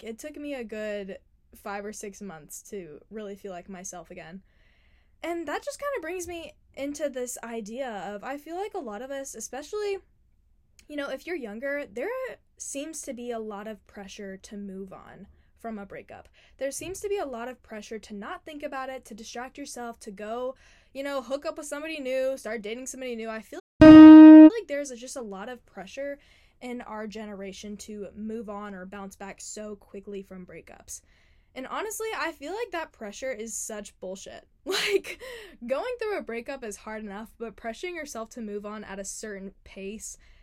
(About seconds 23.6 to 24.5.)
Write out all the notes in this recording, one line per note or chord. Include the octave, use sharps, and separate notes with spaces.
D#4